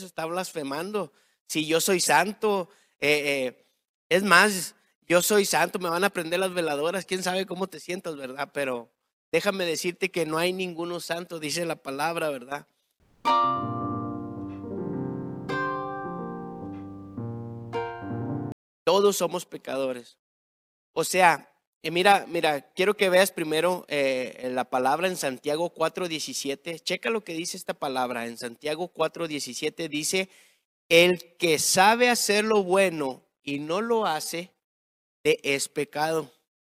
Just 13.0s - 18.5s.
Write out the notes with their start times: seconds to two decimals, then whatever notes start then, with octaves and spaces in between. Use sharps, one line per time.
13.25 C4 F4 D5 A#5 D6
13.44 C3
13.56 G2
13.62 A#2
13.81 G2
13.92 A#2
14.03 G2
14.37 G2
14.63 A#3
14.71 G3
14.78 F3
14.85 D3
14.93 C3
15.49 D3 G4 C5 G5 C6
16.05 F3
16.19 A#3
16.61 G2
17.17 A#2
17.73 F4 A#4 G5
18.01 G2
18.10 A#2
18.20 C3
18.29 D3